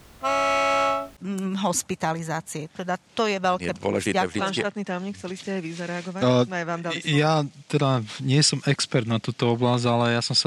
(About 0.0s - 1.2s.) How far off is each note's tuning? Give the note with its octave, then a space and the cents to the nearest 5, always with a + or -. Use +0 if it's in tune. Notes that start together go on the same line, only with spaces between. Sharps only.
C#4 +0 E5 +0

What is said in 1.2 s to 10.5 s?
hospitalizácie. Teda to je veľké... Je dôležité Pán štátny tajomník, chceli ste aj vy zareagovať? Uh, vám dali ja teda nie som expert na túto oblasť, ale ja som sa